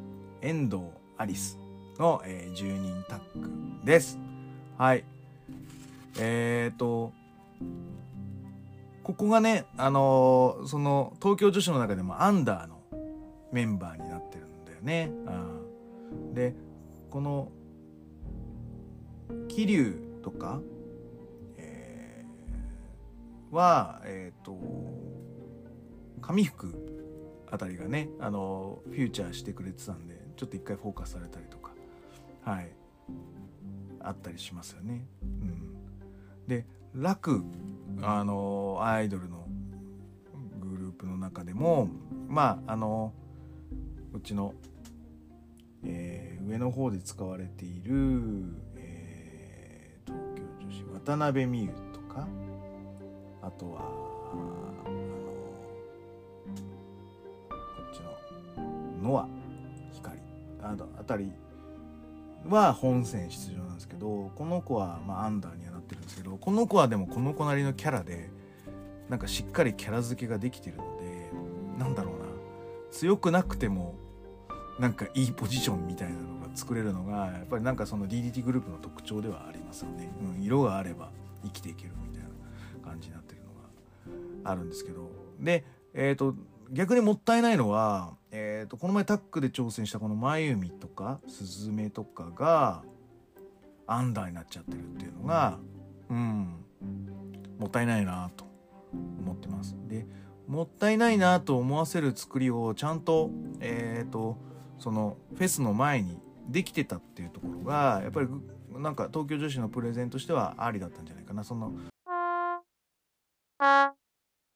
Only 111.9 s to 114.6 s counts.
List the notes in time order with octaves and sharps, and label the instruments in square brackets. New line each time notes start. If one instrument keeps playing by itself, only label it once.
[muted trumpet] F4
C#4